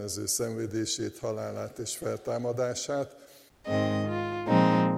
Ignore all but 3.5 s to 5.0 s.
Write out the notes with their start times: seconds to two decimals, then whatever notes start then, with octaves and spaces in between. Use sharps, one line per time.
3.67 G#2 D#3 G#3 C4 D#5
4.07 F4
4.47 A#2 F3 G#3 C4 D#4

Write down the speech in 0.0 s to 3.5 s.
az ő szenvedését, halálát és feltámadását,